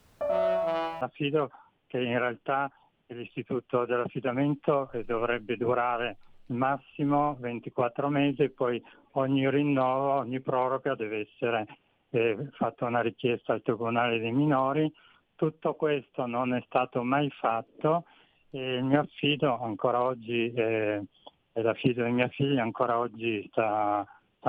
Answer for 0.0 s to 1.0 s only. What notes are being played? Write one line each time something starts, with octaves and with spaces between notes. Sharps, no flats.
D5
F#3 E5
E3